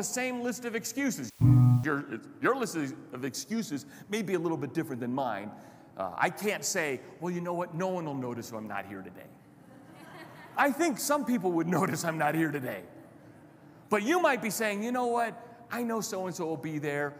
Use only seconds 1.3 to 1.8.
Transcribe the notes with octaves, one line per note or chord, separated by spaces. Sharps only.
B2 D3